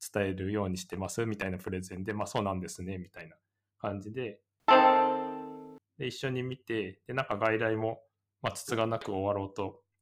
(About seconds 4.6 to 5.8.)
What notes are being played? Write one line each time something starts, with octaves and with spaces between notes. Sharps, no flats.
D#3 C4 A4